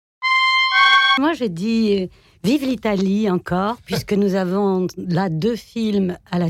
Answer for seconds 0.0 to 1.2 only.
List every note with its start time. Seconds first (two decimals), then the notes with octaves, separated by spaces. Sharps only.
0.23 C6
0.73 G5 C#6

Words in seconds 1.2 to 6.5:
moi, je dis euh, vive l'Italie encore, puisque nous avons là deux films à la